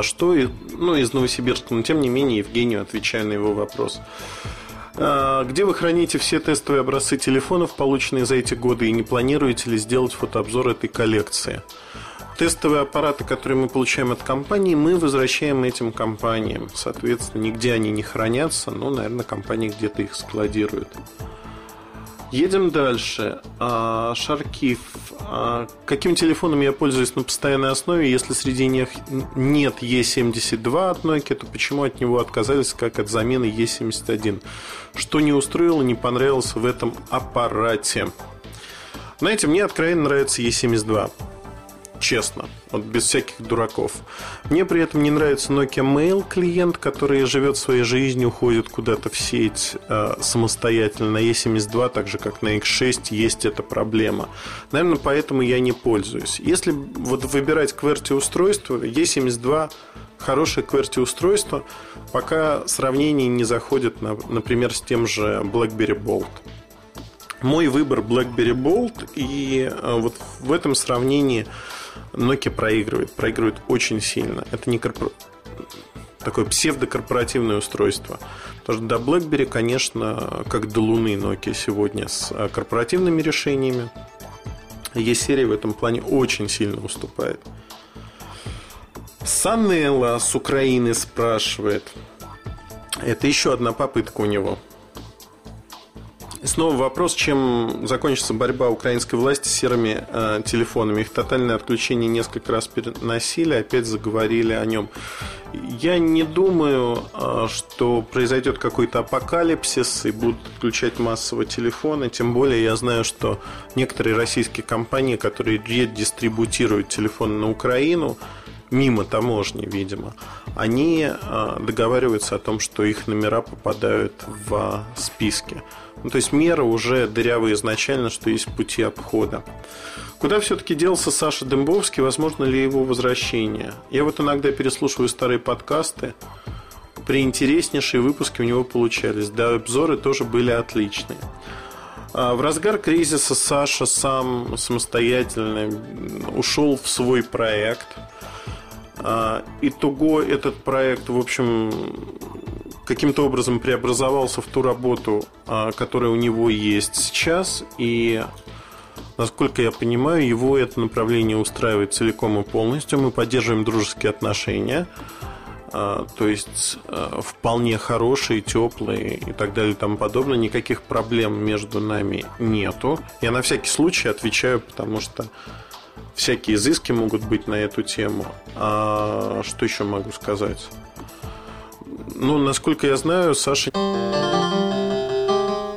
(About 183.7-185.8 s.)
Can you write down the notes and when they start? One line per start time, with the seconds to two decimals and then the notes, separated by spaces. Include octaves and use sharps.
183.75 G3 C5
183.94 A#2
184.12 D3 D4
184.23 F4
184.32 F3 G4
184.42 F4
184.51 G3
184.71 C3
184.90 C3
185.09 C3
185.28 G#3 G4
185.48 G#3